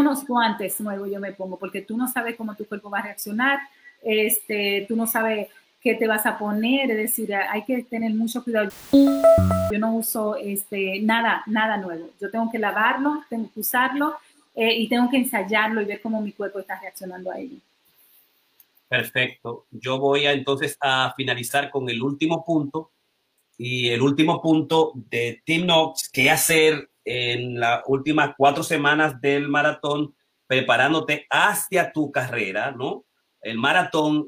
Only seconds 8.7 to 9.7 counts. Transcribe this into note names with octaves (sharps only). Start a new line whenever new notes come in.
C#4
E5
E5
F#2
E5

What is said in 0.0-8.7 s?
unos guantes nuevos yo me pongo, porque tú no sabes cómo tu cuerpo va a reaccionar, este, tú no sabes qué te vas a poner, es decir, hay que tener mucho cuidado.